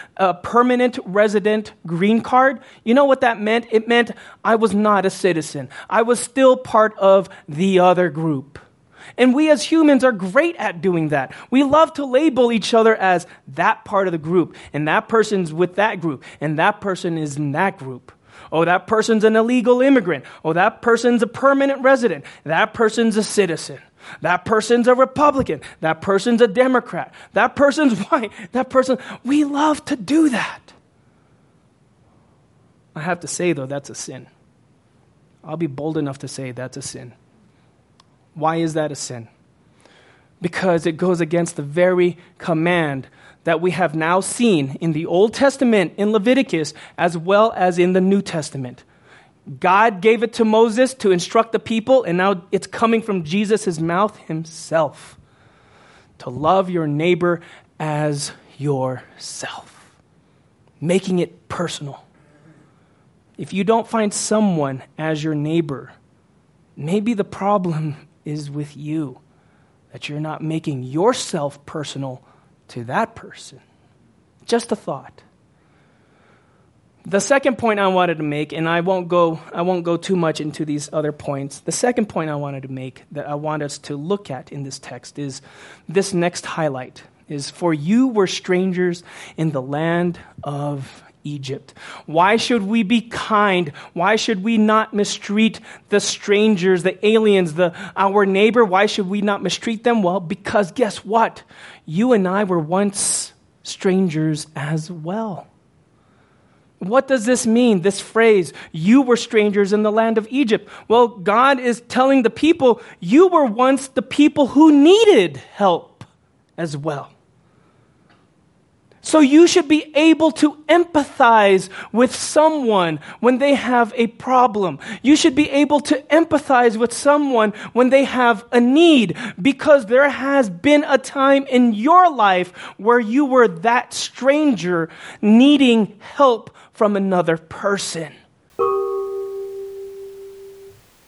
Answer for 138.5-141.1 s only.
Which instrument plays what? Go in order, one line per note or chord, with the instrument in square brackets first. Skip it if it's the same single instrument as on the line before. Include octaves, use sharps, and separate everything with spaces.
[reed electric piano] G4 [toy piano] A#4 C#6 D#6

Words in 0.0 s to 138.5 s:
uh, permanent resident green card, you know what that meant? It meant I was not a citizen. I was still part of the other group. And we as humans are great at doing that. We love to label each other as that part of the group, and that person's with that group, and that person is in that group. Oh, that person's an illegal immigrant. Oh, that person's a permanent resident. That person's a citizen. That person's a Republican. That person's a Democrat. That person's white. That person. We love to do that. I have to say, though, that's a sin. I'll be bold enough to say that's a sin. Why is that a sin? Because it goes against the very command that we have now seen in the Old Testament in Leviticus as well as in the New Testament. God gave it to Moses to instruct the people, and now it's coming from Jesus' mouth himself to love your neighbor as yourself, making it personal. If you don't find someone as your neighbor, maybe the problem is with you, that you're not making yourself personal to that person. Just a thought. The second point I wanted to make, and I won't go, I won't go too much into these other points. The second point I wanted to make that I want us to look at in this text is this next highlight is for you were strangers in the land of Egypt. Why should we be kind? Why should we not mistreat the strangers, the aliens, the our neighbor? Why should we not mistreat them? Well, because guess what? You and I were once strangers as well. What does this mean, this phrase, you were strangers in the land of Egypt? Well, God is telling the people, you were once the people who needed help as well. So you should be able to empathize with someone when they have a problem. You should be able to empathize with someone when they have a need because there has been a time in your life where you were that stranger needing help from another person.